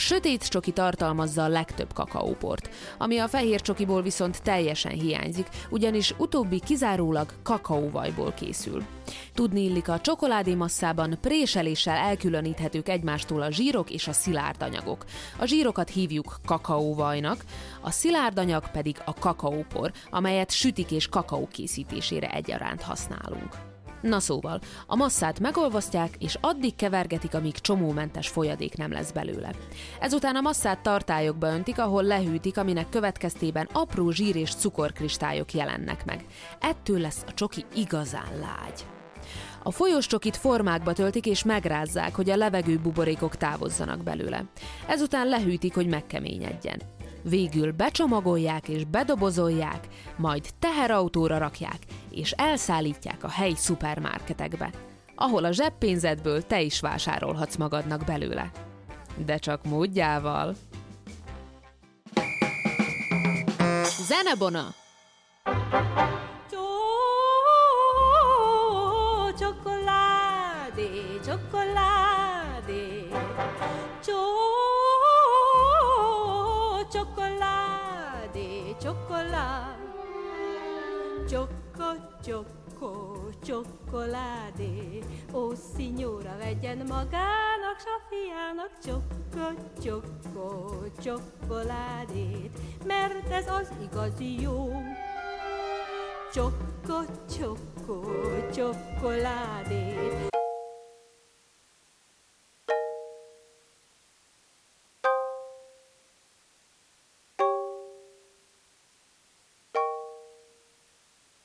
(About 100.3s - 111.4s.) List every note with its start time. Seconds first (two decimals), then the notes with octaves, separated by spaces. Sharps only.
100.33 A#4 F5 G#5
102.69 A#4 D#5 G#5
105.04 C5 G5 C6 D#6 G6
107.39 G4 C#5 G5 C#6
109.75 A#4 D#5 G5 C#6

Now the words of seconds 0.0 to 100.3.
sötét csoki tartalmazza a legtöbb kakaóport, ami a fehér csokiból viszont teljesen hiányzik, ugyanis utóbbi kizárólag kakaóvajból készül. Tudni illik a csokoládé masszában préseléssel elkülöníthetők egymástól a zsírok és a szilárd anyagok. A zsírokat hívjuk kakaóvajnak, a szilárd anyag pedig a kakaópor, amelyet sütik és kakaó készítésére egyaránt használunk. Na szóval, a masszát megolvasztják, és addig kevergetik, amíg csomómentes folyadék nem lesz belőle. Ezután a masszát tartályokba öntik, ahol lehűtik, aminek következtében apró zsír és cukorkristályok jelennek meg. Ettől lesz a csoki igazán lágy. A folyós csokit formákba töltik és megrázzák, hogy a levegő buborékok távozzanak belőle. Ezután lehűtik, hogy megkeményedjen. Végül becsomagolják és bedobozolják, majd teherautóra rakják, és elszállítják a helyi szupermarketekbe, ahol a zseppénzedből te is vásárolhatsz magadnak belőle. De csak módjával. Zenebona! Ciocco, cioccoládé. Ó, szinyóra vegyen magának, s a fiának csokkot, csokkó, csokoládét, mert ez az igazi jó. Csokko, csokko, csokoládét,